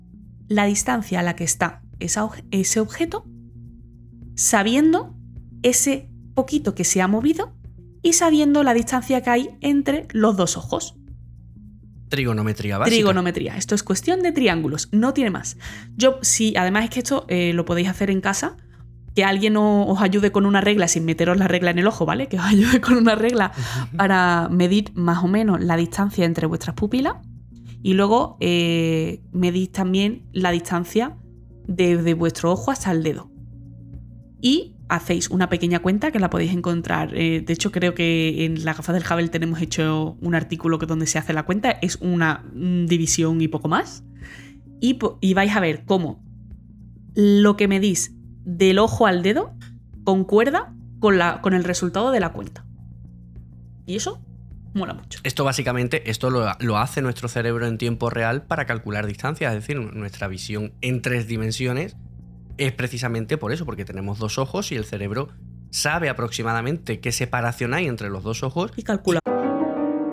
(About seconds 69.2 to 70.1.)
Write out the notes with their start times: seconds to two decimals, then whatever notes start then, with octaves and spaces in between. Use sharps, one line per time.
69.26 G#2 D#3 G3 B3
69.43 C#4
69.60 D#4
69.77 D4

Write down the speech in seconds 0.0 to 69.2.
la distancia a la que está esa ese objeto sabiendo ese poquito que se ha movido y sabiendo la distancia que hay entre los dos ojos. Trigonometría básica. Trigonometría. Esto es cuestión de triángulos, no tiene más. Yo, sí, además es que esto eh, lo podéis hacer en casa, que alguien os ayude con una regla sin meteros la regla en el ojo, ¿vale? Que os ayude con una regla para medir más o menos la distancia entre vuestras pupilas y luego eh, medid también la distancia desde vuestro ojo hasta el dedo. Y hacéis una pequeña cuenta que la podéis encontrar. eh, de hecho, creo que en la gafa del Hubble tenemos hecho un artículo que donde se hace la cuenta. Es una mm, división y poco más. Y, vais a ver cómo lo que medís del ojo al dedo concuerda con el resultado de la cuenta. Y eso mola mucho. Esto básicamente, esto lo, lo hace nuestro cerebro en tiempo real para calcular distancias, es decir, nuestra visión en tres dimensiones es precisamente por eso, porque tenemos dos ojos y el cerebro sabe aproximadamente qué separación hay entre los dos ojos Y calcula.